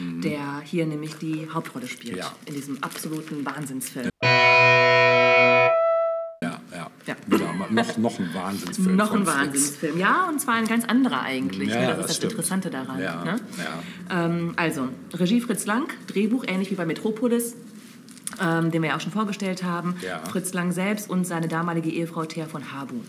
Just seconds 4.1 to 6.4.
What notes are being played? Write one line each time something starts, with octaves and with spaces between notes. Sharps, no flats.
F#4 B4 E5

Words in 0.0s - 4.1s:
der hier nämlich die Hauptrolle spielt in diesem absoluten Wahnsinnsfilm.